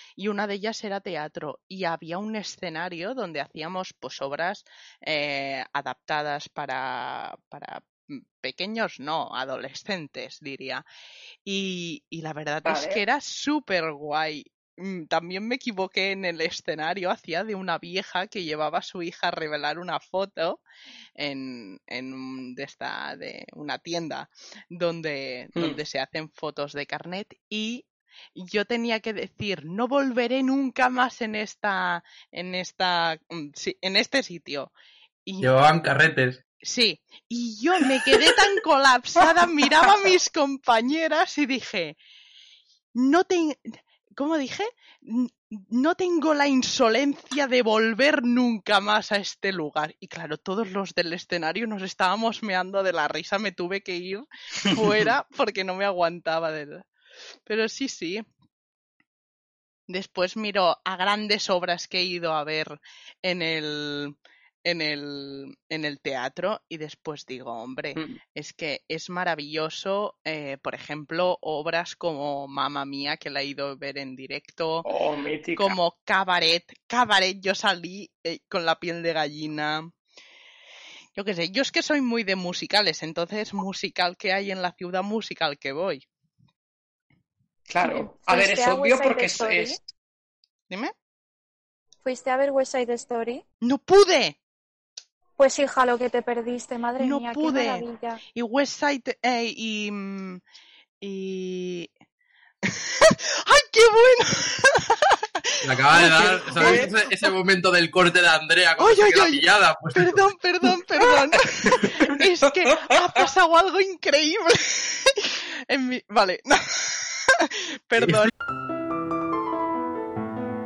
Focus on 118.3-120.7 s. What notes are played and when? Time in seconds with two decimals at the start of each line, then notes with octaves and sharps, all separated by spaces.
118.40 F6
118.48 C3 E6
118.69 E4
118.90 E3 D6
119.11 E4 D6
119.21 D6
119.32 A4 C6
119.46 B5
119.52 E4
119.59 B5
119.74 B3
119.95 A4
120.16 A2
120.36 B3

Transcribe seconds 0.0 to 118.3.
y una de ellas era teatro y había un escenario donde hacíamos pues obras eh, adaptadas para, para pequeños, no, adolescentes diría. Y, y la verdad es que era súper guay. Mm, También me equivoqué en el escenario, hacía de una vieja que llevaba a su hija a revelar una foto en, en un- de esta, de una tienda donde, Mm. donde se hacen fotos de carnet y yo tenía que decir no volveré nunca más en esta, en esta, mm, en este sitio. Y Llevaban carretes. Sí, y yo me quedé tan colapsada, miraba a mis compañeras y dije, no te, ¿cómo dije? No tengo la insolencia de volver nunca más a este lugar. Y claro, todos los del escenario nos estábamos meando de la risa, me tuve que ir fuera porque no me aguantaba de... Pero sí, sí. Después miro a grandes obras que he ido a ver en el, en el, en el teatro y después digo, hombre, Mm. es que es maravilloso, eh, por ejemplo, obras como Mamma Mía, que la he ido a ver en directo, Oh, mítica. como Cabaret. Cabaret, yo salí eh, con la piel de gallina. Yo qué sé, yo es que soy muy de musicales, entonces musical que hay en la ciudad, musical que voy. Claro. A ver, ¿Fuiste es a obvio porque es- Dime. ¿Fuiste a ver West Side Story? ¡No pude! Pues hija, lo que te perdiste, madre No mía, pude. qué maravilla. Y West Side eh, y mm, y ¡Ay, qué bueno! Le acaba de dar. Ese, ese momento del corte de Andrea cuando se pillada. Pues Perdón, perdón, perdón. Es que ha pasado algo increíble. En mi... Vale. Perdona.